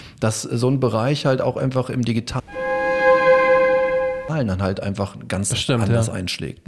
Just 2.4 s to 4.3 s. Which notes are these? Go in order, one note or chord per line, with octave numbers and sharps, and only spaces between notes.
C5 G#5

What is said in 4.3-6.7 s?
dann halt einfach ganz Stimmt, anders ja. einschlägt.